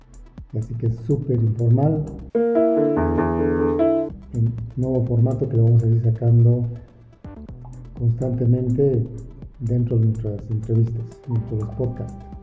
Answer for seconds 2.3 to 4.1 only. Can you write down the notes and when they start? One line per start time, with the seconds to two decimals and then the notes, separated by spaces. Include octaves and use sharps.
2.35 A#3
2.55 E4
2.77 D3
2.97 E2
3.18 E2
3.39 D3
3.59 D3
3.79 E4